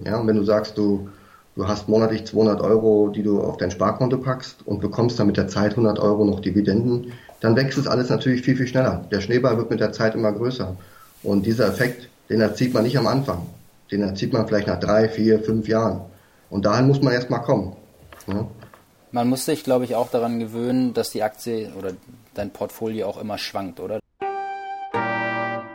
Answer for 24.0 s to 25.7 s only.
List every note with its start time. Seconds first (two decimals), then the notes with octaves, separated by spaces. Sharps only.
24.22 G4 G5
24.94 A#2 G3 C#4 E4 G4 A#4